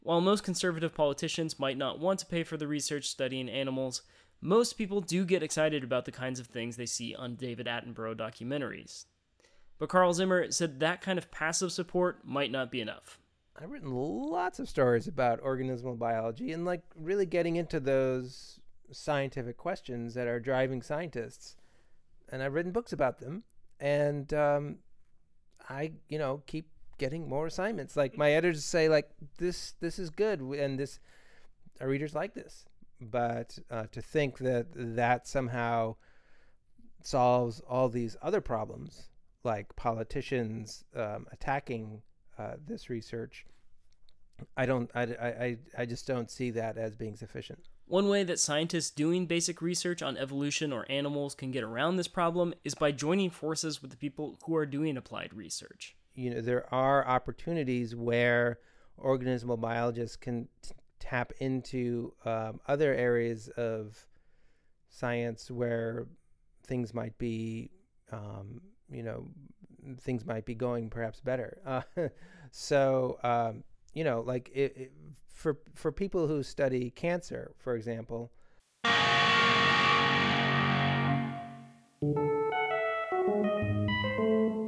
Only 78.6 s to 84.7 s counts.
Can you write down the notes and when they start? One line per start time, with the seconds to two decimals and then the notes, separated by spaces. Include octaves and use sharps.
78.85 C#3 A#3
82.02 D3
82.16 A4
82.52 F#5
82.71 E5
83.12 F#4
83.27 G#3
83.44 D#5
83.62 G#2
83.88 B5
84.04 C5
84.18 A3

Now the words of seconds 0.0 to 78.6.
While most conservative politicians might not want to pay for the research studying animals, most people do get excited about the kinds of things they see on David Attenborough documentaries. But Carl Zimmer said that kind of passive support might not be enough. I've written lots of stories about organismal biology and like really getting into those scientific questions that are driving scientists. And I've written books about them. And um, I, you know, keep getting more assignments. Like my editors say, like this, this is good, and this, our readers like this. But uh, to think that that somehow solves all these other problems like politicians um, attacking uh, this research, I don't, I, I, I just don't see that as being sufficient. One way that scientists doing basic research on evolution or animals can get around this problem is by joining forces with the people who are doing applied research. You know, there are opportunities where organismal biologists can t- tap into um, other areas of science where things might be um, you know things might be going perhaps better. Uh, so um, you know, like it, it, for for people who study cancer, for example,